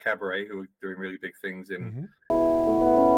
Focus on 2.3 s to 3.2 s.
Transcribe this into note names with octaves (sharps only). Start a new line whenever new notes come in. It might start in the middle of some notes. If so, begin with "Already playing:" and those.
Already playing: B2 G#3 E4 G#4
A2 F#3 A3
B3
C#4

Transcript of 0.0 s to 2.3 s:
Cabaret, who are doing really big things in Mhm.